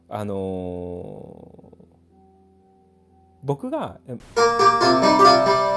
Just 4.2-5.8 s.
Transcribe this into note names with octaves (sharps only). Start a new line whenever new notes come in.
A#3 A#4
A#3 G4
C3 F4
G3 D#4
G4
C3 F4
G3